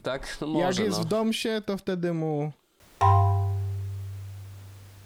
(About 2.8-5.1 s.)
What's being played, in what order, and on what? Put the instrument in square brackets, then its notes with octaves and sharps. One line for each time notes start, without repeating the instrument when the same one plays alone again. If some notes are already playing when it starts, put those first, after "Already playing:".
[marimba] G2 F5 G5 B5 C6